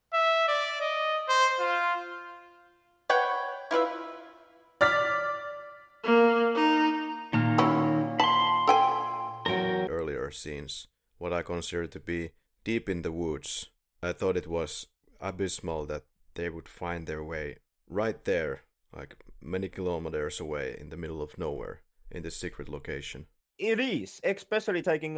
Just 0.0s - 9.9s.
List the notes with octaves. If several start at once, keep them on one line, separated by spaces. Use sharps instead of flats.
E5
D5
D#5
C5
F4
B4 C#5 F#5 G5
E4 F4 B4 E5
D5 F6 A6 B6
A#3
D#4
A#2 D#3 A#5 F6
F#3 C#4 E4
A5 B5 C6
A4 G5 G#5
E2 F#3 F#4 A#4 G5